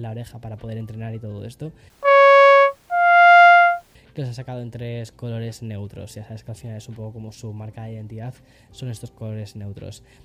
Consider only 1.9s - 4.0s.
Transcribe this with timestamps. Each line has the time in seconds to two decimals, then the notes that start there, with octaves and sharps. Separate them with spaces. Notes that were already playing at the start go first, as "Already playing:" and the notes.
2.06 C#5
2.93 F5